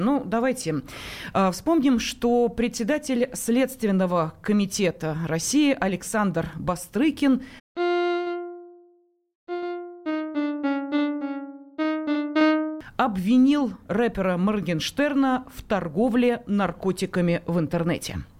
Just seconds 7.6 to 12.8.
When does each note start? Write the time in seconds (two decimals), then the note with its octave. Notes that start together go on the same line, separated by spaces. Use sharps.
7.77 F4
9.49 F4
10.06 D#4
10.35 D4
10.64 C#4
10.92 D4
11.21 C#4
11.79 D#4
12.07 D4
12.36 D#4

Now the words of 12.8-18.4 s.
обвинил рэпера Моргенштерна в торговле наркотиками в интернете.